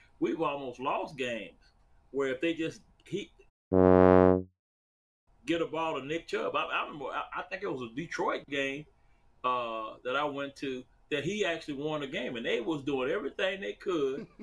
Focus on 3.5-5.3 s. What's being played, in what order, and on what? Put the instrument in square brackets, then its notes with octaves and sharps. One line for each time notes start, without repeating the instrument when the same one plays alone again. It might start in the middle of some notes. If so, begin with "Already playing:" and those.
[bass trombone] F#2